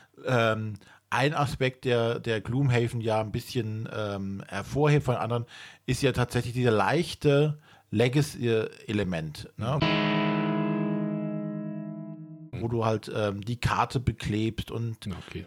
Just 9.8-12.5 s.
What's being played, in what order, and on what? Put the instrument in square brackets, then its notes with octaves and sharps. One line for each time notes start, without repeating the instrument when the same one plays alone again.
[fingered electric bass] D#3 E3 [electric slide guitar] G#3 E4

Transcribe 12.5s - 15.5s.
Mhm. wo du halt ähm, die Karte beklebst und okay.